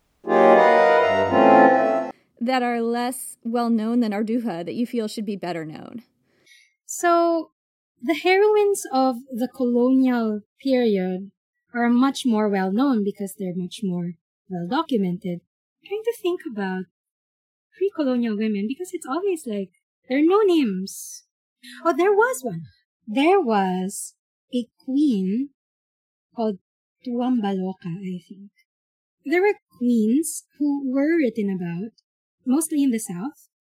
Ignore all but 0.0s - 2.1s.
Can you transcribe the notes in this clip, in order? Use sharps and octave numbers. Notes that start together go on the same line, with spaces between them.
F#3 A#3 D#4 F4 G4 G#4
A#4 B4 D#5 F5 F#5
G2 E5 A#5
E3 A3 C4 C#4 F4
E5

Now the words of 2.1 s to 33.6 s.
that are less well known than Arduha that you feel should be better known? So, the heroines of the colonial period are much more well known because they're much more well documented. Trying to think about pre-colonial women because it's always like there are no names. Oh, there was one. There was a queen called Tuambaloka, I think. There were queens who were written about, mostly in the south.